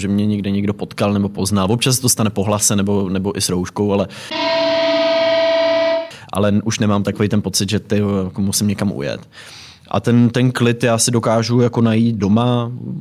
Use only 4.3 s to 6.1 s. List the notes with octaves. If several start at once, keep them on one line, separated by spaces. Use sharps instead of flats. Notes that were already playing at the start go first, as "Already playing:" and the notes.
D#4 E4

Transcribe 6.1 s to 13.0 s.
ale už nemám takový ten pocit, že ty jako musím někam ujet. A ten, ten klid já si dokážu jako najít doma,